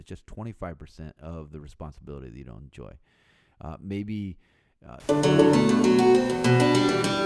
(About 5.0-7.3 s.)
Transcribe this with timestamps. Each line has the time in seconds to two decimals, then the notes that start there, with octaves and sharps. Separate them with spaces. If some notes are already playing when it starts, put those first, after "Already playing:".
5.09 G2 D3 D4
5.23 D3 F#3 D4
5.32 E4
5.38 G2 D3 D4
5.53 B2 A3 B3
5.69 G2
5.84 F#3
5.99 F#4
6.15 C4
6.30 E2
6.44 B2
6.60 D4
6.75 G3
6.89 E3
7.04 G3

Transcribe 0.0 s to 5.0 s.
it. Just 25% of the responsibility that you don't enjoy. Uh, maybe uh,